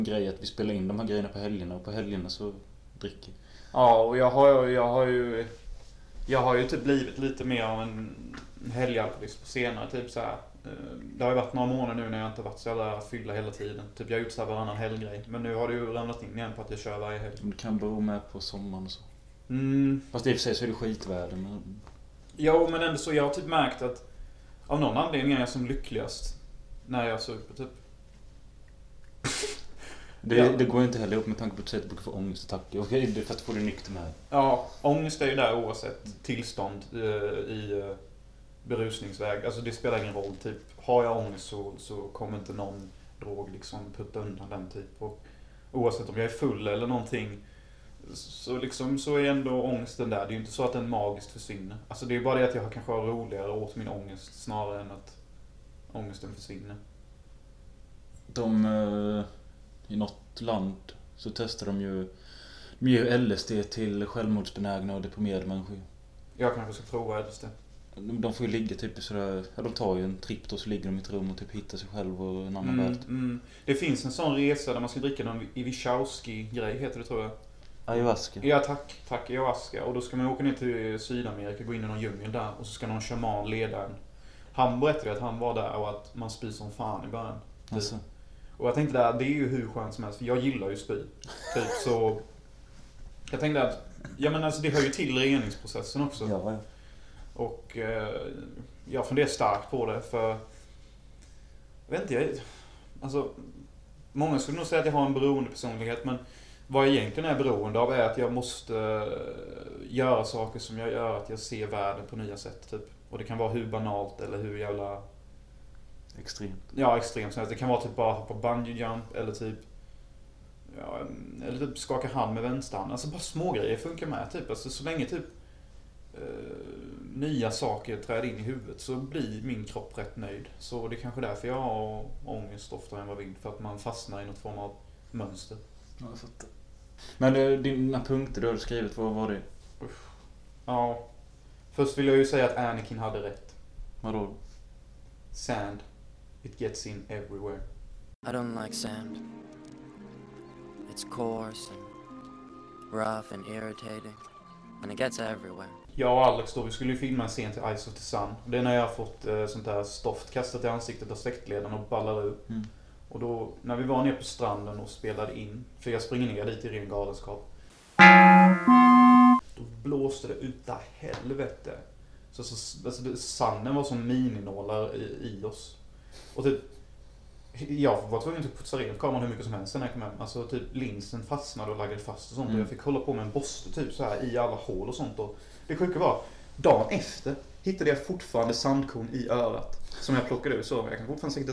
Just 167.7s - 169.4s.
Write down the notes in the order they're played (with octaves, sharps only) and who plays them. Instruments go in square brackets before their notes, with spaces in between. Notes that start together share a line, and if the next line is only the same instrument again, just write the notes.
[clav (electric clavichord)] F3 E4 F4 [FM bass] F#3 [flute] G#5
[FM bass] B3 [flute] C6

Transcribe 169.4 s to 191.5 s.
Då blåste det utav helvete. Så, så alltså, det, sanden var som mininålar i, i oss. Och typ, jag var tvungen att putsa rent kameran hur mycket som helst när jag kom hem. Alltså typ linsen fastnade och laggade fast och sånt. Mm. Och jag fick hålla på med en borste typ så här i alla hål och sånt. Och det sjuka var, dagen efter hittade jag fortfarande sandkorn i örat. Som jag plockade ur så. Jag kan fortfarande se